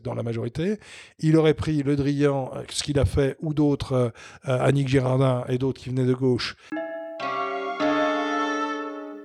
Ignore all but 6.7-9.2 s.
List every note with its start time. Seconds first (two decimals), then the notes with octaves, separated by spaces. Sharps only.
6.72 D#4 E5
7.20 G3 C#4 F5 C#6
7.80 G#3 C#4 D4 A4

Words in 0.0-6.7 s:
dans la majorité. Il aurait pris Le Drian, ce qu'il a fait, ou d'autres, Annick Girardin et d'autres qui venaient de gauche.